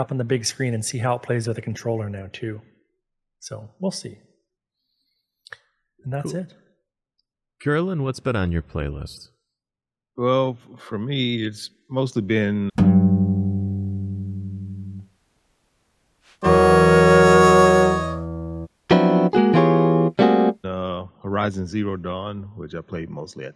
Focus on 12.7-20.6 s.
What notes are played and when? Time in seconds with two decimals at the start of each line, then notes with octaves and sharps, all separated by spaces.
12.78 G2 F#3
16.44 E2 F#3 A#4 C#5 D#5
18.91 F3 F#3 B3 C4 D4 E4
19.33 G#3 A#3 F#4 G#4
19.54 E3 B3 F4 G4 G#4 C#5
20.19 G3 A3 A#3 C4 F#4 G#4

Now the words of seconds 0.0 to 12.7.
up on the big screen and see how it plays with a controller now too. So we'll see. And that's cool. it. Curlin, what's been on your playlist? Well, for me, it's mostly been